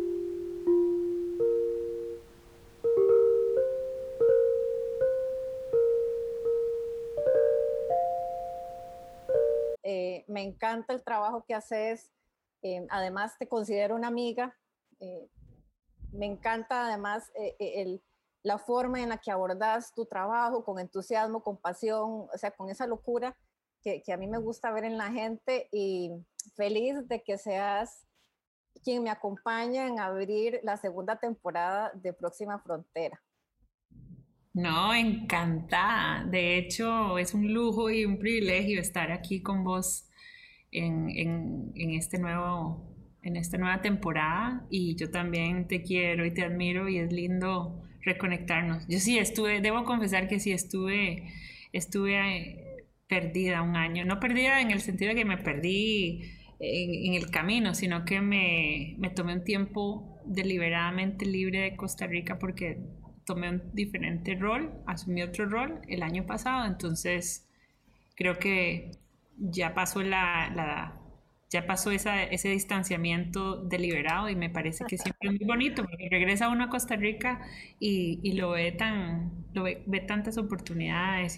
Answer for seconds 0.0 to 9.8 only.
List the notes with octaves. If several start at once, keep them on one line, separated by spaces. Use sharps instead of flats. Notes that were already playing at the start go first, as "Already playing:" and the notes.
Already playing: F4 G4
F4
A#4
A#4
G4
A#4
C5
A#4
C5
C5
A#4
A#4
D5
C5
A#4 D5
C5 F5
C5
A#4 D5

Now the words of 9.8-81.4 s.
Eh, me encanta el trabajo que haces. Eh, además, te considero una amiga. Eh, me encanta además el, la forma en la que abordas tu trabajo con entusiasmo, con pasión, o sea, con esa locura que, que a mí me gusta ver en la gente y feliz de que seas quien me acompaña en abrir la segunda temporada de Próxima Frontera. No, encantada. De hecho, es un lujo y un privilegio estar aquí con vos en, este nuevo, en esta nueva temporada. Y yo también te quiero y te admiro y es lindo reconectarnos. Yo sí estuve, debo confesar que sí estuve, estuve eh, perdida un año. No perdida en el sentido de que me perdí en, el camino, sino que me, me tomé un tiempo deliberadamente libre de Costa Rica porque tomé un diferente rol, asumí otro rol el año pasado, entonces creo que ya pasó la, ya pasó ese distanciamiento deliberado y me parece que siempre es muy bonito porque regresa uno a Costa Rica y, lo ve tan, lo ve, ve, tantas oportunidades